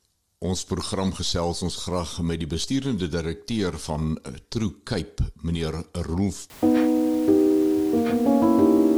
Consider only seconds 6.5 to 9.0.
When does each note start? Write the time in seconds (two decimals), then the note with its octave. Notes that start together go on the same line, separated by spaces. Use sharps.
6.62 B3 D#4
7.28 D#4 G4
7.93 A#3
8.10 B3
8.26 A#3 C#4
8.42 C#4 E4
8.59 D#4 G4